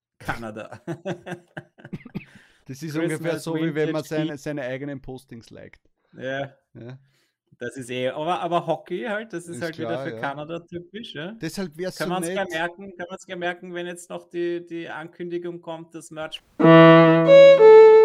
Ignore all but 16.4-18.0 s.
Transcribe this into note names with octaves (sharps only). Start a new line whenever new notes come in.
E3
C#5
A4